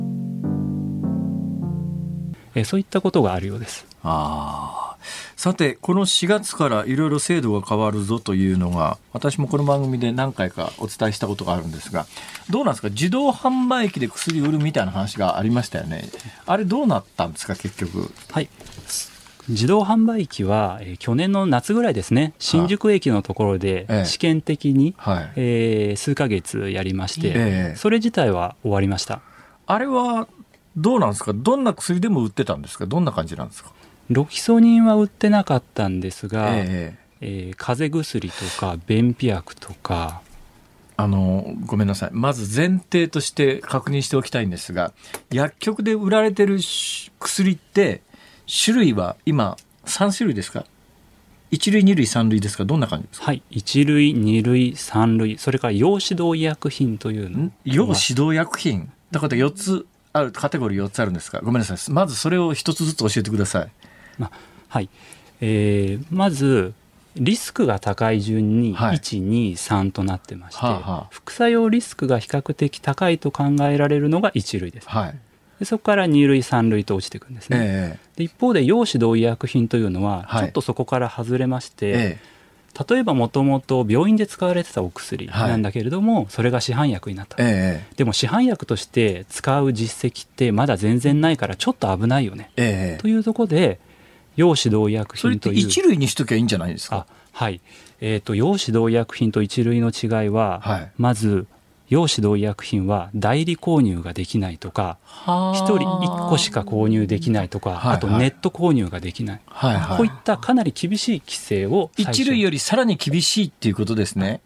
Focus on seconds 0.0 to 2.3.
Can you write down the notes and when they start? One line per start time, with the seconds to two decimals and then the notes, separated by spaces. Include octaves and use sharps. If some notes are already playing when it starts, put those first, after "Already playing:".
Already playing: C#3 F#3 A#3
0.44 F#2 D3 G3 B3 D4
1.03 G2 D#3 F#3 A3 C4
1.62 F2 D3 F3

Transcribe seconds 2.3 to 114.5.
えそういったことがあるようです。あ さてこの4月からいろいろ制度が変わるぞというのが私もこの番組で何回かお伝えしたことがあるんですが どうなんですか？自動販売機で薬売るみたいな話がありましたよね。あれどうなったんですか？結局。はい。自動販売機は、えー、去年の夏ぐらいですね。新宿駅のところで試験的に、はい、えー、数ヶ月やりまして、え。それ自体は終わりました。あれはどうなんですか？どんな薬でも売ってたんですか？どんな感じなんですか？ロキソニンは売ってなかったんですが、ええー、風邪薬とか便秘薬とか。あのごめんなさい。まず前提として確認しておきたいんですが薬局で売られてる薬って種類は今 3種類ですか？一塁二塁三塁ですか？どんな感じですか？はい。一塁二塁三塁それから要指導医薬品というの。要指導薬品？だから4つあるカテゴリー4つあるんですか？ごめんなさい。まずそれを一つずつ教えてください、まはい、えー、まず リスクが高い順に1、2、3となってまして、はあはあ、副作用リスクが比較的高いと考えられるのが1類です、はい、でそこから2類3類と落ちていくんですね、えー、で一方で陽子同医薬品というのはちょっとそこから外れまして、はいえ。ー、例えばもともと病院で使われてたお薬なんだけれども、はい、それが市販薬になった、えー、でも市販薬として使う実績ってまだ全然ないからちょっと危ないよね、というところで陽子同医薬品という。それって一類にしときゃいいんじゃないですか？はい、えーと、陽子同医薬品と一類の違いは、はい、まず 陽子同医薬品は代理購入ができないとか1人1個しか購入できないとか、はいはい、あとネット購入ができない、はいはい、こういったかなり厳しい規制を一類よりさらに厳しいっていうことですね。